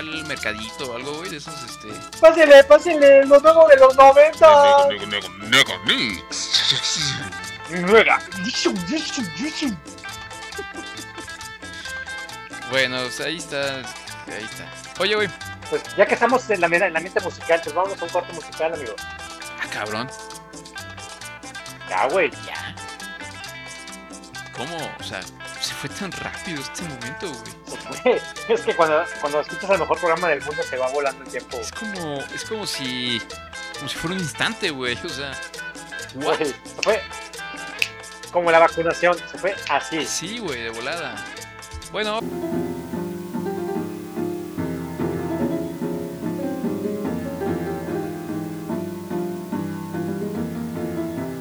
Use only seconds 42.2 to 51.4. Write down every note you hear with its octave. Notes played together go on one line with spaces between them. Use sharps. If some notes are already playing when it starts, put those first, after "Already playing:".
Already playing: E2 C3 F3
F4
E4
E2 C3 F3 F4
G2 F3
G2 F3
G4
F4
G4
G#2 F3
G#2 F3 F4
F2 C3 E3
F2 C3 E3 F4
F4
E4
E2 C#3 F3 C#4
E4
E2 C#3 F3
G#2 F3
C#4
C4
G#2 F3 G3
G#3
F2 E3 A#3
C#4
G4
F2 E3 F4
G4
G#2 E3 F4
G4
F4
G#2 E3
G2 F3 E4
G2 F3 F4
G2 E3
G2 E3 F4
G3
G#3
F2 E3 A#3
A#3
F2 E3 F4
E4
C3 E3 E4